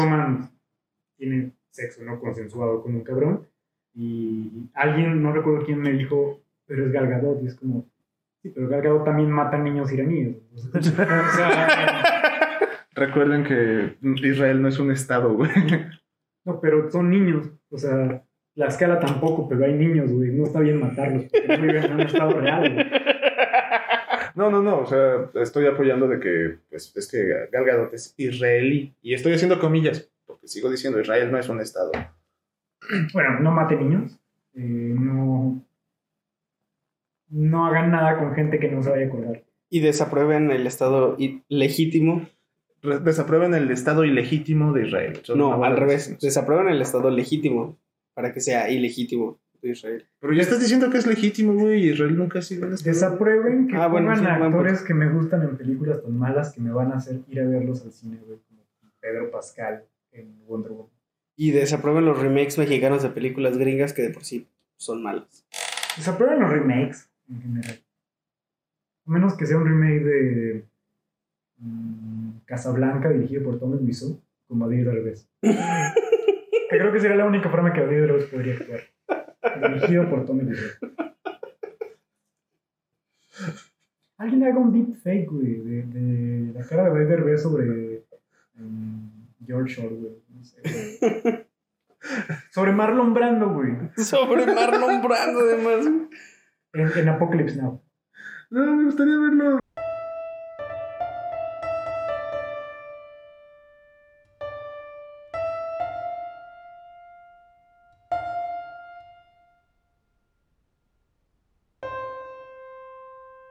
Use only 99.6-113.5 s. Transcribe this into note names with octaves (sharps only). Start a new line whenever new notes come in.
E5
D5
E5
F5
E5
E5
E5
D5
D5
D5
E5
F5
F5
C5